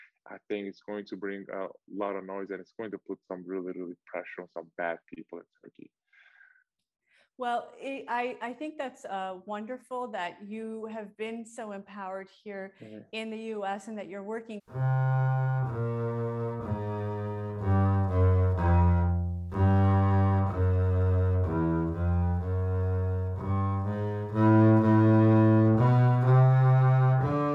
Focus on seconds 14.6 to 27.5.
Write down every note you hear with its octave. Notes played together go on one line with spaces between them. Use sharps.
C3
A#2
G#2
G2
F#2
F2
G2
F#2
E2
F2
F#2
G2
G#2
A2
A2
B2
C3
D3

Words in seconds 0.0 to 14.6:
I think it's going to bring a lot of noise and it's going to put some really really pressure on some bad people in Turkey. Well, it, I, I think that's uh, wonderful that you have been so empowered here mm-hmm. in the U.S. and that you're working